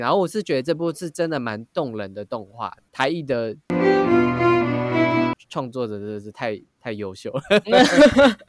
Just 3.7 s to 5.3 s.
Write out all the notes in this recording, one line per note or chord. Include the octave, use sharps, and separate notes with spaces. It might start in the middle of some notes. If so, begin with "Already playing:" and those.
Already playing: G2 F3 B3 D4
G4
E2 B2 B3 F4
F4
B2 B3 D4
E4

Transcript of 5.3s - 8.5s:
创作者真的是太太优秀了，